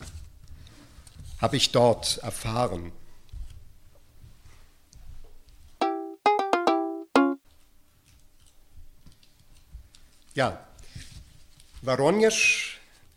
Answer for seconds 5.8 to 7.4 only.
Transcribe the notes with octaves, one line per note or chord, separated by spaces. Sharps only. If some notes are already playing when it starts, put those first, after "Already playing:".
E4 G4
G#4
G4
F4
E4 G4
C#4 F4